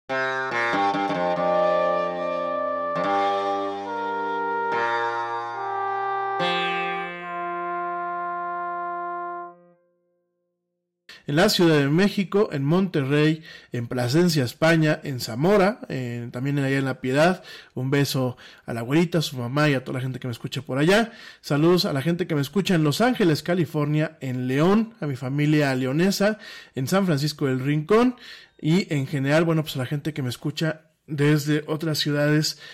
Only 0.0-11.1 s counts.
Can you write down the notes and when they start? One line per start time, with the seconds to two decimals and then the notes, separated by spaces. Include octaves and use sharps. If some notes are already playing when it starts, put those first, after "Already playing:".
0.09 C3
0.51 A#2
0.73 G2
0.94 G2
1.09 G2
1.14 F2
1.35 F2 D5
2.20 D5
2.96 F2
3.04 G2
3.88 A#4
4.72 A#2
5.55 G4
6.40 F3
7.23 F4